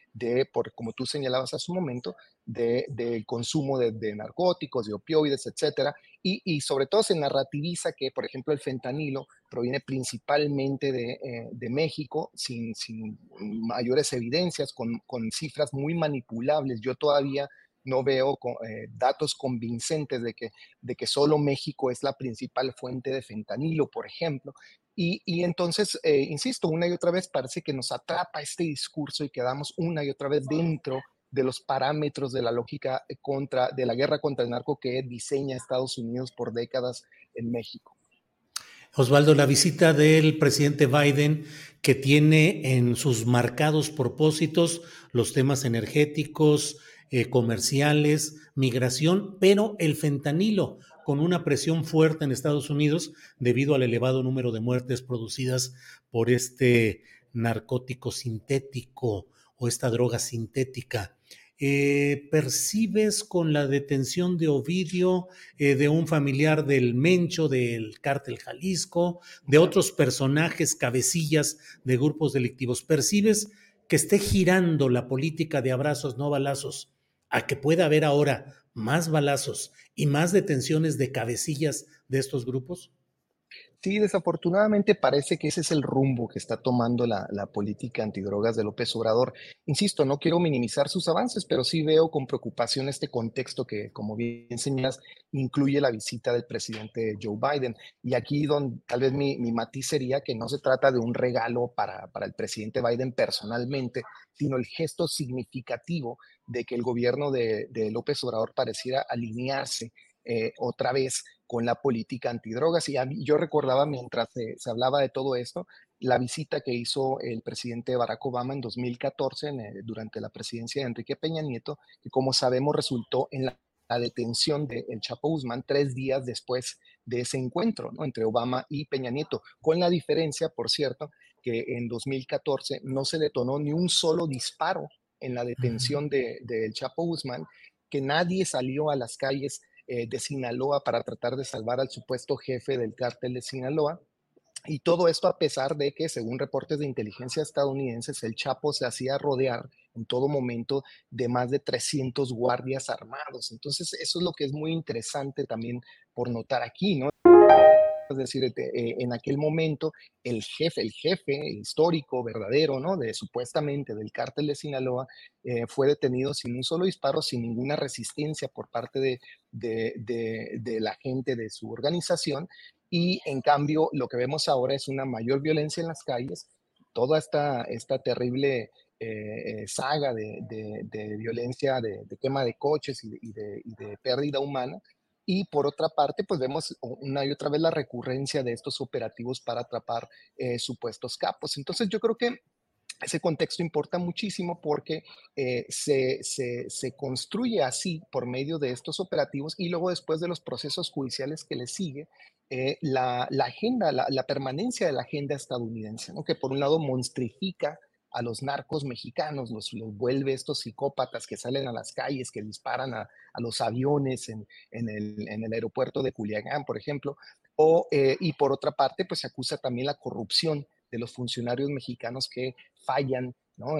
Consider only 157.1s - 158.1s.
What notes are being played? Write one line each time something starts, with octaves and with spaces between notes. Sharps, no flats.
F4
G#4
D#5
G5
D#5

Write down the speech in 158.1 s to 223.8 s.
Es decir, eh, en aquel momento el jefe, el jefe histórico, verdadero, ¿no? De supuestamente del cártel de Sinaloa, eh, fue detenido sin un solo disparo, sin ninguna resistencia por parte de la gente de su organización. Y en cambio, lo que vemos ahora es una mayor violencia en las calles, toda esta, esta terrible eh, eh, saga de, violencia, de, quema de coches y, de, pérdida humana. Y por otra parte, pues vemos una y otra vez la recurrencia de estos operativos para atrapar eh, supuestos capos. Entonces yo creo que ese contexto importa muchísimo porque se, se, construye así por medio de estos operativos y luego después de los procesos judiciales que le sigue, la, la, agenda, la, permanencia de la agenda estadounidense, que por un lado monstrifica a los narcos mexicanos, los, los, vuelve estos psicópatas que salen a las calles, que disparan a, los aviones en, el, aeropuerto de Culiacán, por ejemplo, o, eh, y por otra parte, pues se acusa también la corrupción de los funcionarios mexicanos que fallan ¿no?